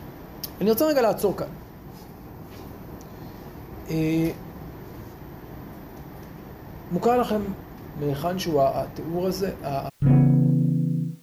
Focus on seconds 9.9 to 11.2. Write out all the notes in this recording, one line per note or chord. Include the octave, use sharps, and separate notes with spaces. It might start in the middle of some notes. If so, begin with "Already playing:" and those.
C#3 E3 B3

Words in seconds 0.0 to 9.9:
אני רוצה רגע לעצור כאן. אה, מוכר לכם מהיכן שהוא התיאור הזה,